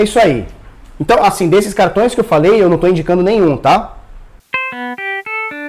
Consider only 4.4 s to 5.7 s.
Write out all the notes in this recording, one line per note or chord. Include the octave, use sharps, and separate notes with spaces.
C5
B3
G4
A4
D4